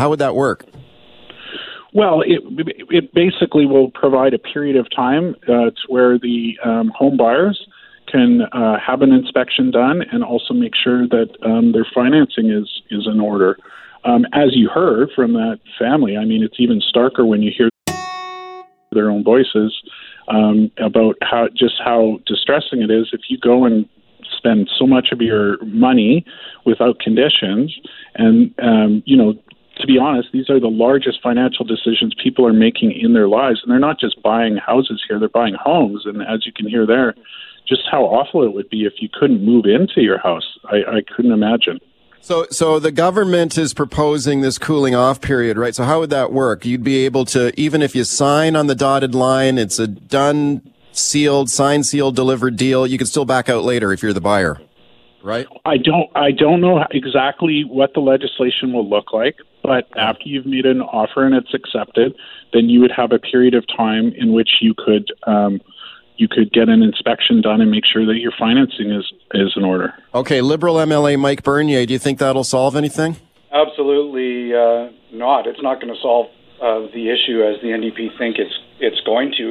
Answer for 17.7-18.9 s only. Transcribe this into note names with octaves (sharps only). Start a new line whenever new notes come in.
F#4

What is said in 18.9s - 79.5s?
their own voices um, about how just how distressing it is if you go and spend so much of your money without conditions, and um, you know. To be honest, these are the largest financial decisions people are making in their lives, and they're not just buying houses here; they're buying homes. And as you can hear there, just how awful it would be if you couldn't move into your house. I, I couldn't imagine. So, so the government is proposing this cooling off period, right? So how would that work? You'd be able to, even if you sign on the dotted line, it's a done, sealed, signed, sealed, delivered deal. You could still back out later if you're the buyer, right? I don't, I don't know exactly what the legislation will look like, but after you've made an offer and it's accepted, then you would have a period of time in which you could, um, you could get an inspection done and make sure that your financing is is in order. Okay, Liberal MLA Mike Bernier, do you think that'll solve anything? Absolutely uh, not. It's not going to solve uh, the issue as the NDP think it's it's going to.